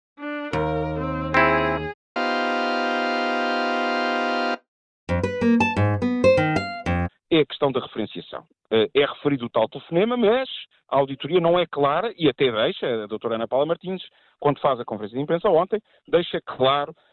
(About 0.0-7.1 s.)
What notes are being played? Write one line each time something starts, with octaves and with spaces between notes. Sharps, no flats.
D4
D#2 A#4
C4
C4 E4 G#4
B3 D#4 F4 G4 C5 F5
F2
B4
A#3
A5
G#2
B3
C5
D#3
F5
F2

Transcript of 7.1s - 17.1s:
é a questão da referenciação. Eh, é referido o tal telefonema, mas a auditoria não é clara e até deixa, a doutora Ana Paula Martins, quando faz a conferência de imprensa ontem, deixa claro